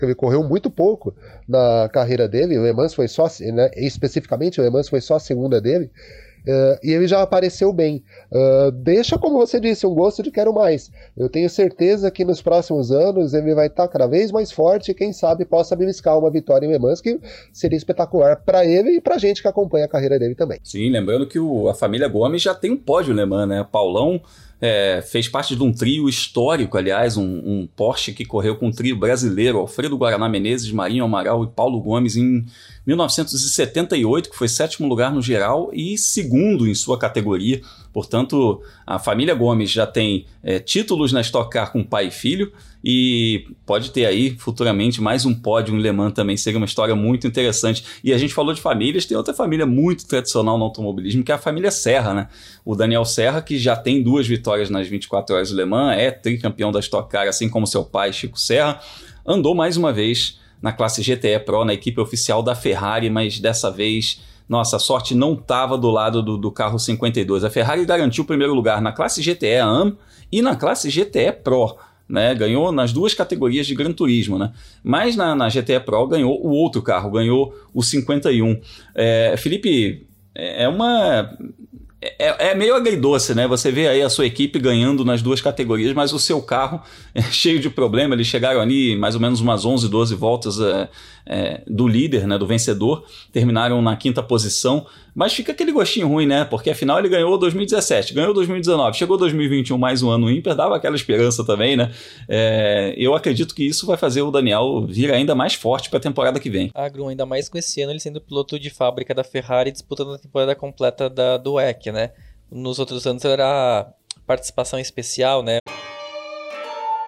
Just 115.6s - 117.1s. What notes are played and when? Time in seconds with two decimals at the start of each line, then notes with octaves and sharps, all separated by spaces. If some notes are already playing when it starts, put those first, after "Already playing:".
115.68 D#4 D5 G#5 C6
116.50 A3 C4 G#4
116.63 A#4 A5